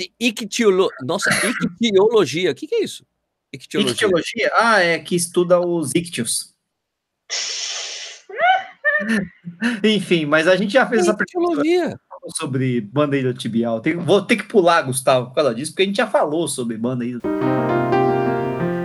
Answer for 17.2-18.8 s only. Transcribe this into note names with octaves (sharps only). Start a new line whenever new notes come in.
G3 D#4
C3 D#4
C4
A#3
F4
C3
C3 G4
A#3
A#3
C3
F3